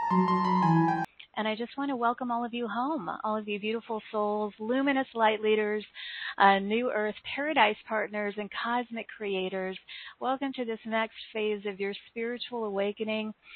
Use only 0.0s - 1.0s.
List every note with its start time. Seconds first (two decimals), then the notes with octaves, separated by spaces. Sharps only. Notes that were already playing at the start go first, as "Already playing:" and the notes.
Already playing: A5 A#5
0.10 F#3 C6
0.28 C6
0.45 B5
0.62 E3 G#5
0.88 G5